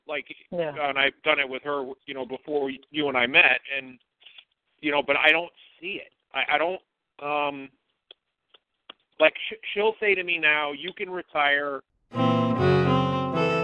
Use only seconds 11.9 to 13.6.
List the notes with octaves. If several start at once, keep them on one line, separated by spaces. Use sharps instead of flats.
A#2 E3 C4
F#2 C#3 F#4
C4
E3 A4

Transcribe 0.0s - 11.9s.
Like, Yeah. and I've done it with her. You know, before you and I met, and you know, but I don't see it. I, I don't. um Like sh- she'll say to me now, "You can retire.